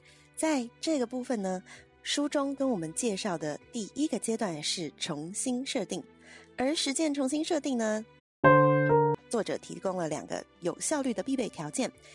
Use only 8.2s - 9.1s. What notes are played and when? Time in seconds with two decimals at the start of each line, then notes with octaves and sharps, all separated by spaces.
8.44 D3 C5
8.89 A#4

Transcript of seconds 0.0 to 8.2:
在这个部分呢，书中跟我们介绍的第一个阶段是重新设定，而实践重新设定呢，